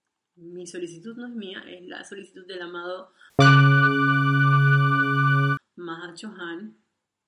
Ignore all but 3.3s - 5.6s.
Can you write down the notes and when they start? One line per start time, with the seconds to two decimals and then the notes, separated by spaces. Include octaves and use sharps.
3.39 C#3 D6 F#6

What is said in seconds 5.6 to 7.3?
Mahachohan,